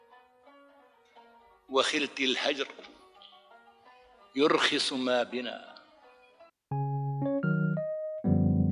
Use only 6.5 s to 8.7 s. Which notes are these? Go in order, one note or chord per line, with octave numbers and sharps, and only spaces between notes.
C#3 G#5
C#4 C#5
D#3 F#3 F6
D#5
F#2 D3 F3 G3 B3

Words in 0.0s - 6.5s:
وخلت الهجر يرخص ما بنا